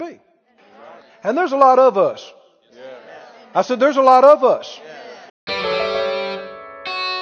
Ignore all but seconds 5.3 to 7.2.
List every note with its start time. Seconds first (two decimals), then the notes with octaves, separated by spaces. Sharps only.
5.48 G3 B4 D5
5.60 F#3 A4 C#5
5.71 G3
5.79 C#5 E5
5.95 C#5 E5
6.87 F#4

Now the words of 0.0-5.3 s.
be. And there's a lot of us. I said, there's a lot of us.